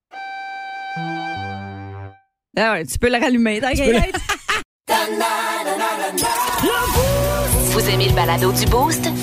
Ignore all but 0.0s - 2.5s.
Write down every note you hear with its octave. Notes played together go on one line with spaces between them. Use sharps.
G5
E3
G2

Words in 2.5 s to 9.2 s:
Ah ouais, tu peux le rallumer, gaillette. Vous aimez le balado du Boost?